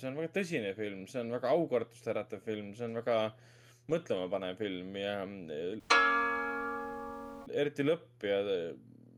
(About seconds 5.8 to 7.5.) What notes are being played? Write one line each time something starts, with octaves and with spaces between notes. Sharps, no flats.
A#3 C#4 E6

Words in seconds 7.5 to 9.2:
eriti lõpp ja,